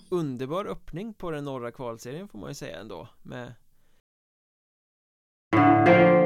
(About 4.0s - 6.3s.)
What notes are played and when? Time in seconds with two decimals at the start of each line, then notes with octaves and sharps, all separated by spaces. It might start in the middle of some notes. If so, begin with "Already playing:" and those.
5.53 A2 D3
5.86 F3 A#3 C5 G5